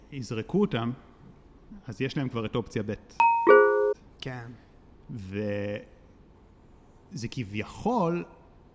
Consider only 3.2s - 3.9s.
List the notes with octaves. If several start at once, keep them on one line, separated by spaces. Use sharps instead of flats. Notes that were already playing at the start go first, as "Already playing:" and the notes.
Already playing: A#5
F4 G#4 C5